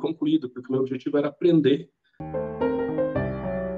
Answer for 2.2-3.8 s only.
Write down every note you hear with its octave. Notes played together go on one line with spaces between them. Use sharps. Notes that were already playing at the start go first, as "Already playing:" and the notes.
Already playing: D#2
A3 C5
C4 A#4
A#4
D#3
C5
C2 D5
F#3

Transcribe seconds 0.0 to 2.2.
concluído, porque meu objetivo era aprender